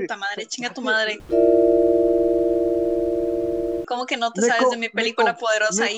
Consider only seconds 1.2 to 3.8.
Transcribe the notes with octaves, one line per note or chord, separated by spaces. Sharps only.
E4 F4 A#4 D5 E5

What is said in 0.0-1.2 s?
Puta madre, chinga tu madre.